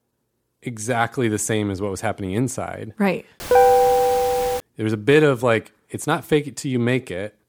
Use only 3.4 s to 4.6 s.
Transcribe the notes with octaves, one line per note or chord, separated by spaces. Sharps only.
B4 G5